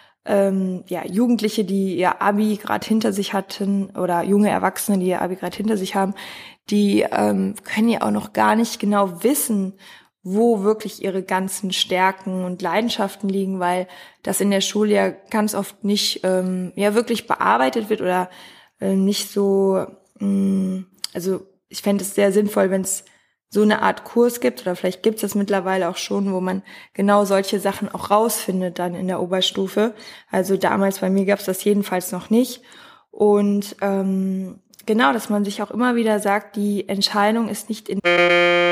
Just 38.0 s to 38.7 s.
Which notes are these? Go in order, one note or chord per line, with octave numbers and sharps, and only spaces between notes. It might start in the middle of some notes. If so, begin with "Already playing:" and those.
F3
F3
F3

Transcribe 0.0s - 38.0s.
ähm, ja, Jugendliche, die ihr Abi gerade hinter sich hatten oder junge Erwachsene, die ihr Abi gerade hinter sich haben, die ähm, können ja auch noch gar nicht genau wissen, wo wirklich ihre ganzen Stärken und Leidenschaften liegen, weil das in der Schule ja ganz oft nicht ähm, ja wirklich bearbeitet wird oder äh, nicht so, mh, mm, also ich fände es sehr sinnvoll, wenn es so eine Art Kurs gibt, oder vielleicht gibt es das mittlerweile auch schon, wo man genau solche Sachen auch rausfindet dann in der Oberstufe. Also damals bei mir gab es das jedenfalls noch nicht. Und ähm, genau, dass man sich auch immer wieder sagt, die Entscheidung ist nicht in